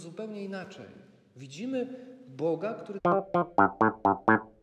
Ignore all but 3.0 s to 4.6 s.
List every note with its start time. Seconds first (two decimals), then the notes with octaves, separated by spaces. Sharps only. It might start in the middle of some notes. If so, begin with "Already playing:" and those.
3.05 F3
3.12 G3
3.34 F3
3.58 G2
3.81 A2
4.05 G2
4.28 A2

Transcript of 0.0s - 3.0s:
zupełnie inaczej. Widzimy Boga, który